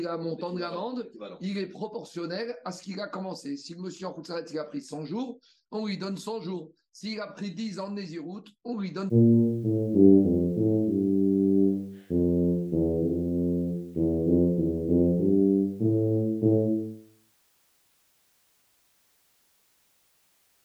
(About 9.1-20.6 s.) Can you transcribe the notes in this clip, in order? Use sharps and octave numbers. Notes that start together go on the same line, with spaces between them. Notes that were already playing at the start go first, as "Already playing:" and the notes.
Already playing: A#2
A2
G2
F2
A2
G2
F2
E2
F2
E2
F2
E2
F2
G2
A2
A2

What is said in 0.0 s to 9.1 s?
le montant de l'amende, il est proportionnel à ce qu'il a commencé. Si le monsieur en Khoutsaret, il a pris 100 jours, on lui donne 100 jours. S'il a pris 10 ans de Nézirut, on lui donne